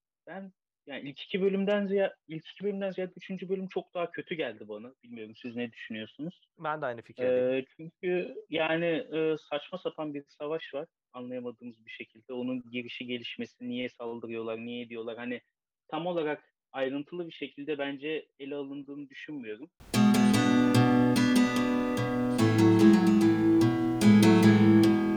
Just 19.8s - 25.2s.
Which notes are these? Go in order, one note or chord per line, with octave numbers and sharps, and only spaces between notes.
B2 G#3
G#3 B3
B2 B3 D4
B2
B2 B3 D4
B3 D4
B2
B2
A2 E3 A3 C#4
F#3 A3
A2 E3 G#3
F#3
G#3
A2 E3
B2
A2 E3 G#3
F#3 A3
A2 E3 G#3
B2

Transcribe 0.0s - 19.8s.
ben yani ilk iki bölümden ziyade ilk iki bölümden ziyade üçüncü bölüm çok daha kötü geldi bana. Bilmiyorum siz ne düşünüyorsunuz? Ben de aynı fikirdeyim. Ee, çünkü yani e, saçma sapan bir savaş var anlayamadığımız bir şekilde. Onun girişi gelişmesi, niye saldırıyorlar, niye ediyorlar hani tam olarak ayrıntılı bir şekilde bence ele alındığını düşünmüyorum.